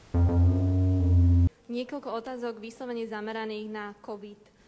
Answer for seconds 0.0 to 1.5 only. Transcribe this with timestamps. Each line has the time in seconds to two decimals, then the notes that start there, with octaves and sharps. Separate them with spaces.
0.14 F2
0.29 F2
0.43 F#2
0.99 F2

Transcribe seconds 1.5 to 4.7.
niekoľko otázok vyslovene zameraných na COVID.